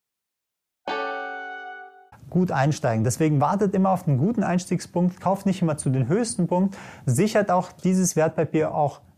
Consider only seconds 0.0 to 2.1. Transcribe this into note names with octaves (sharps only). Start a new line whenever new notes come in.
C#4 G4 A4 F#5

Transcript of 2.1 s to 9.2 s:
gut einsteigen. Deswegen wartet immer auf einen guten Einstiegspunkt, kauft nicht immer zu den höchsten Punkt, sichert auch dieses Wertpapier auch